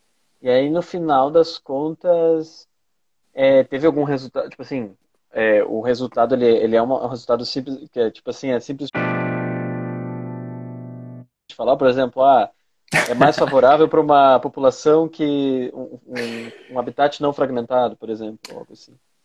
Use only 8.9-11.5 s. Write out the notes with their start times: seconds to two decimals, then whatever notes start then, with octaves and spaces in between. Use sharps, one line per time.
8.95 B2 F3 A3 D4 G4